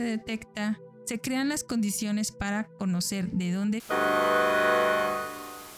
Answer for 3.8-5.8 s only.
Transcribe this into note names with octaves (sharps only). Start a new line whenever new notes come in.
D2 G2 F#4 B4 D#5